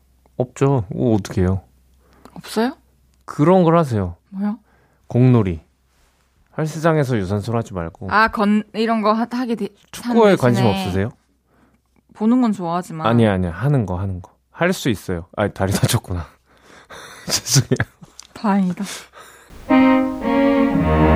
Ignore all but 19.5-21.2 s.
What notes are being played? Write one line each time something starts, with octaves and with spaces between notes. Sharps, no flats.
C4 D#4
A#3 C#4
D#2 D#3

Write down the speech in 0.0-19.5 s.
없죠. 어, 어떻게 해요? 없어요? 그런 걸 하세요. 뭐요? 공놀이. 헬스장에서 유산소를 하지 말고. 아, 건, 이런 거 하, 하게 돼. 축구에 관심 없으세요? 보는 건 좋아하지만. 아니, 아니, 하는 거, 하는 거. 할 수 있어요. 아, 다리 다쳤구나. 죄송해요. 다행이다.